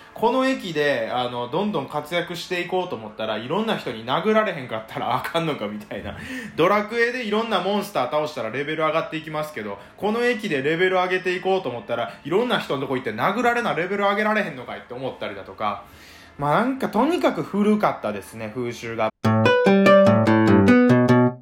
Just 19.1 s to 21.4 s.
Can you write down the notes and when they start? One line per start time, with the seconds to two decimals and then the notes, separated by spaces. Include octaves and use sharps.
19.25 A2
19.45 B4
19.66 G3
19.86 D5
20.06 A2
20.27 A2
20.47 G2
20.68 B3
20.89 B2
21.09 B2